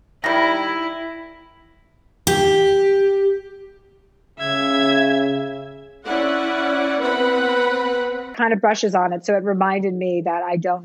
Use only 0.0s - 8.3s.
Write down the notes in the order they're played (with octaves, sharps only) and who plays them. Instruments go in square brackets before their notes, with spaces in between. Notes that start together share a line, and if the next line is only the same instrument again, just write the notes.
[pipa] D#3 G3 [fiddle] E4 [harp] A#6
[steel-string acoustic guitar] G4
[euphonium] C#3 [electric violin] E5 G#6
[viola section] C#4 E4 D5 F#5
B3 C4 B4 F#5 B5